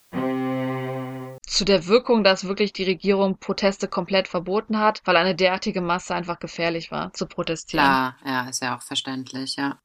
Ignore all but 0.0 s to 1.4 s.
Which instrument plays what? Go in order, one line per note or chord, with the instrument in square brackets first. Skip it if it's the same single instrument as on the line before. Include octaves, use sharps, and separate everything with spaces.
[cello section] C3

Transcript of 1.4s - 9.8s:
Zu der Wirkung, dass wirklich die Regierung Proteste komplett verboten hat, weil eine derartige Masse einfach gefährlich war, zu protestieren. Klar, ja, ist ja auch verständlich, ja.